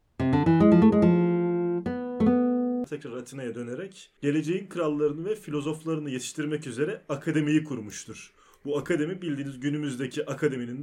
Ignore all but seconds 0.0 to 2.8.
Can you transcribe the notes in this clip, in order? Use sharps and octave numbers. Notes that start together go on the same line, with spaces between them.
C3
D3
E3
G#3
F3
A3
G#3
F3
B3
A3
B3